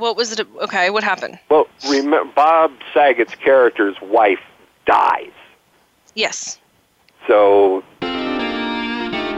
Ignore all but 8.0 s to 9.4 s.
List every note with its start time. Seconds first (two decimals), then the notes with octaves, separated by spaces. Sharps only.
8.02 C4 F4 A4
8.15 D#4 G4
8.26 D4 F4
8.39 A#3
9.00 F4
9.13 A3 D#4 G4